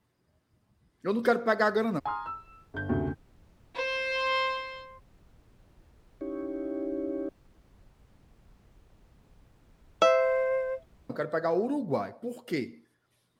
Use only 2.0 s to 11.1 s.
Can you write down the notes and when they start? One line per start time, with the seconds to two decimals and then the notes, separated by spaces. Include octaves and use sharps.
2.05 G#5 A#5 C6 D#6 F6
2.26 E6
2.74 G1 G6
2.89 F#1 D2 C3 A3 F#4
3.75 C5 C6
6.21 C#4 D#4 E4 G4 C#5
10.02 C5 E5